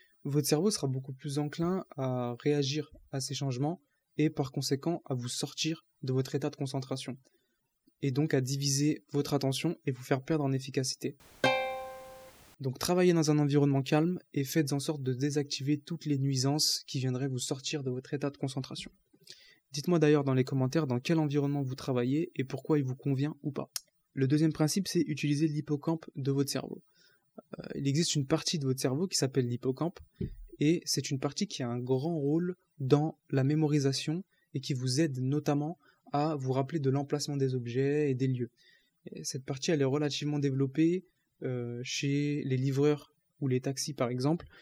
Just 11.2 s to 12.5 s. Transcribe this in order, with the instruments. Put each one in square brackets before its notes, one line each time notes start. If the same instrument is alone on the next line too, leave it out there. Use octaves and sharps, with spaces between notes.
[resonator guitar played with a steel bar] C5 G5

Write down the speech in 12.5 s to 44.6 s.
Donc travaillez dans un environnement calme et faites en sorte de désactiver toutes les nuisances qui viendraient vous sortir de votre état de concentration. Dites-moi d'ailleurs dans les commentaires dans quel environnement vous travaillez et pourquoi il vous convient ou pas. Le deuxième principe, c'est utiliser l'hippocampe de votre cerveau. Euh, il existe une partie de votre cerveau qui s'appelle l'hippocampe et c'est une partie qui a un grand rôle dans la mémorisation et qui vous aide notamment à vous rappeler de l'emplacement des objets et des lieux. cette partie, elle est relativement développée euh, chez les livreurs ou les taxis, par exemple,